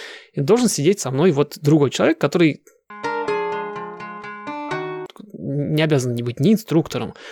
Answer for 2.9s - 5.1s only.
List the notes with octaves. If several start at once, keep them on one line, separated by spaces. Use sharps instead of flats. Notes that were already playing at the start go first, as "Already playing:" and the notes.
Already playing: G#3
D4 A#4
F3 G#4
G#3
F3
G#3
G#3
D4
D#3 F#4